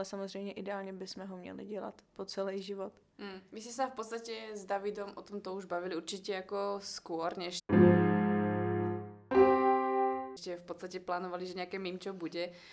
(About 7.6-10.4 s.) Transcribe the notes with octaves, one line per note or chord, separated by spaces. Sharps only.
G#2 F3
C4 G4